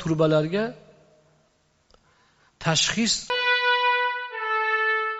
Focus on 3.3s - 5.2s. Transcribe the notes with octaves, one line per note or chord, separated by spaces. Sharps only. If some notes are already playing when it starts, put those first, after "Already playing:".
Already playing: B4
A4